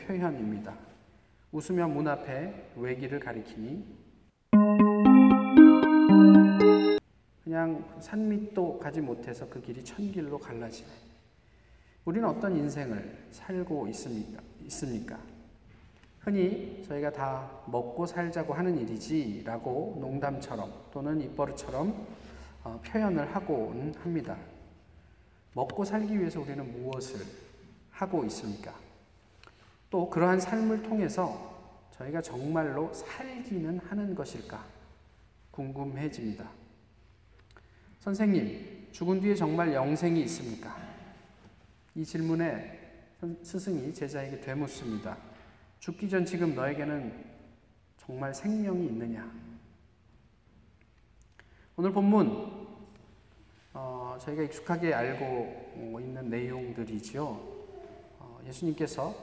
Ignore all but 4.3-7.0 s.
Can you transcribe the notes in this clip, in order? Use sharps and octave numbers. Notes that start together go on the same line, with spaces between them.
G#3
G#3
C4
C4
D#4
D#4
G3
D#4
G#4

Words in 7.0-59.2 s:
그냥 산 밑도 가지 못해서 그 길이 천 길로 갈라지네. 우리는 어떤 인생을 살고? 있습니까? 흔히 저희가 다 먹고 살자고 하는 일이지 라고 농담처럼 또는 입버릇처럼 어, 표현을 하곤 합니다. 먹고 살기 위해서 우리는 무엇을 하고 있습니까? 또 그러한 삶을 통해서 저희가 정말로 살기는 하는 것일까 궁금해집니다. 선생님, 죽은 뒤에 정말 영생이 있습니까? 이 질문에 스승이 제자에게 되묻습니다. 죽기 전 지금 너에게는 정말 생명이 있느냐? 오늘 본문 어, 저희가 익숙하게 알고 있는 내용들이지요. 어, 예수님께서